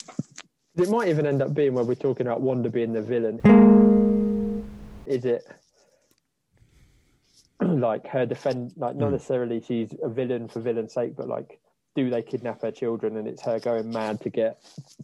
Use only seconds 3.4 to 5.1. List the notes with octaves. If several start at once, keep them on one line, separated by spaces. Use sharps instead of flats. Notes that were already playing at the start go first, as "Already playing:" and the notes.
G#3 A#3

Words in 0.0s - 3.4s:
It might even end up being where we're talking about Wanda being the villain.